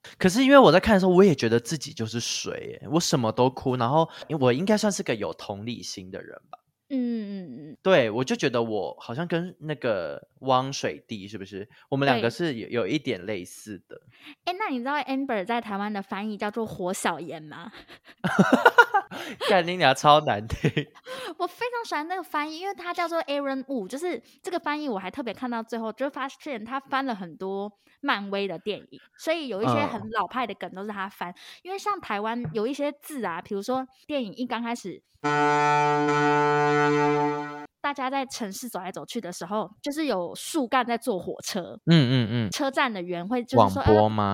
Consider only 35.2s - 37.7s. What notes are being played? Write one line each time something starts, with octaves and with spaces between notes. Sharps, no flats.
D3
D3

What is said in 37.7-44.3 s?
大家在城市走来走去的时候，就是有树干在坐火车。嗯嗯嗯，车站的员会就是说广播吗？